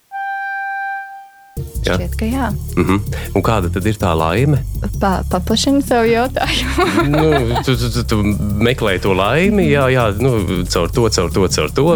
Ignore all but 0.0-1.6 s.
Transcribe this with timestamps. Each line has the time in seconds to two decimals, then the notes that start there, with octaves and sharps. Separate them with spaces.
0.14 G5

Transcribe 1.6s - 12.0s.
Jā. Šķiet, ka jā. Mhm. Un kāda tad ir tā laime? Pa, paplašini savu jautājumu. nu, tu, tu, tu, tu meklē to laimi, jā, jā nu, caur to, caur to, caur to.